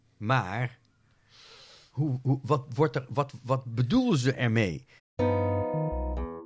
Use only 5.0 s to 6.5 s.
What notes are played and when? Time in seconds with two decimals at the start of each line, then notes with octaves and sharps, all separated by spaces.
5.19 G2 F3 B3 D#4
5.74 D#3
5.92 B1
6.17 E2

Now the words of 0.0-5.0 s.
Maar... Hoe, hoe, wat, wordt er, wat, wat bedoelen ze ermee?